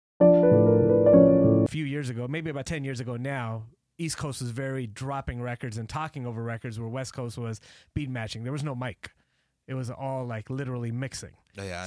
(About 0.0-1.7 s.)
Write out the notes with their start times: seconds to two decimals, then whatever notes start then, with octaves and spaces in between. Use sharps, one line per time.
0.20 F3 D4 D5
0.43 B4
0.51 A2
0.66 A#4
0.82 A2
0.89 B4
1.06 D5
1.13 F3 C#4 C#5
1.44 A2